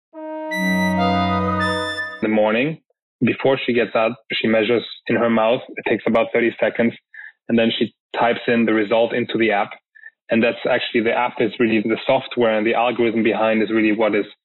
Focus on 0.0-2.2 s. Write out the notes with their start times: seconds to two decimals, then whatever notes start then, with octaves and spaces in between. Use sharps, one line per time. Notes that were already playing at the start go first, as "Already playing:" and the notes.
0.14 D#4
0.51 F#2 F#3 B6
0.97 B4 F5 D#6
1.60 A6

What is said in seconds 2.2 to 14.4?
the morning. Before she gets out, she measures in her mouth. It takes about 30 seconds. And then she types in the result into the app. And that's actually the app is really the software and the algorithm behind is really what is